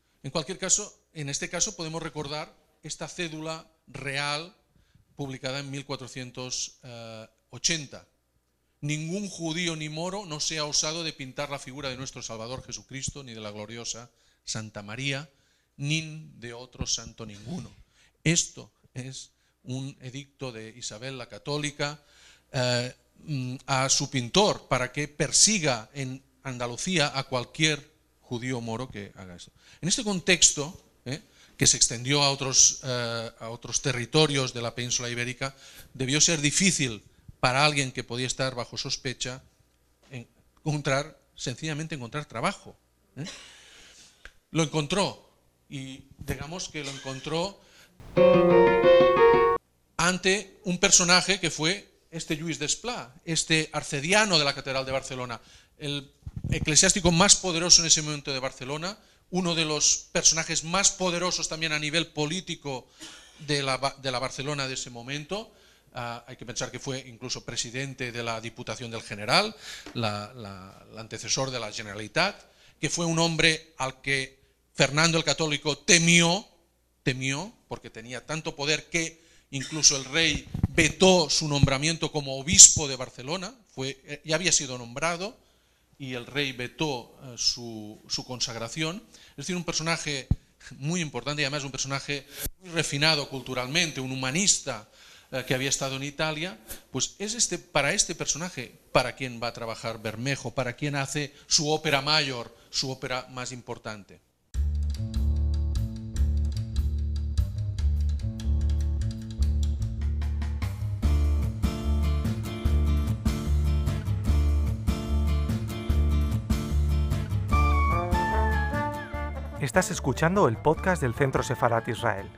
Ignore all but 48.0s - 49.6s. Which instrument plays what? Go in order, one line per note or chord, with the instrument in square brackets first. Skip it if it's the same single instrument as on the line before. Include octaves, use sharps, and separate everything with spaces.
[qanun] F#3 [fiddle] C5
[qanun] F3
[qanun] F#3 [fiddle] A#4
[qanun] F4
[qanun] F#4 [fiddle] C5
[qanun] F#4
[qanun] G#4 [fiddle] A#4
[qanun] F#4